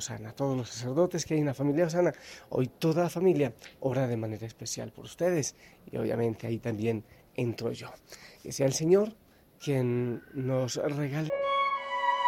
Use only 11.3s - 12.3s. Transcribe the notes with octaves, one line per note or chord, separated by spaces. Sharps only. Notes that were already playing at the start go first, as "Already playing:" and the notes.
Already playing: C#5
C#6
B5